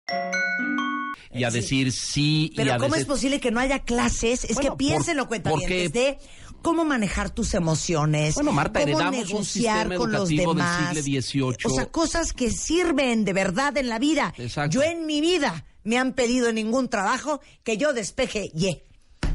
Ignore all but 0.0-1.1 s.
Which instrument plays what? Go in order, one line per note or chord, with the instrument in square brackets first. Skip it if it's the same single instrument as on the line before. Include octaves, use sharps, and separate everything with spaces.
[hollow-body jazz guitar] F#3 C#5 F5 [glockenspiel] B6
[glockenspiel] F#6 C#7
[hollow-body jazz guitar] B3 D4
[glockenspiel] C#6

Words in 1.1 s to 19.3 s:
y a Sí. decir sí y Pero a ¿cómo decir- es posible que no haya clases? Es Bueno, que piénsenlo, cuentavientes, porque- de cómo manejar tus emociones, Bueno, Marta, cómo heredamos un sistema con los educativo del demás. siglo XVIII. O sea, cosas que sirven de verdad en la vida. Exacto. Yo en mi vida me han pedido en ningún trabajo que yo despeje ye.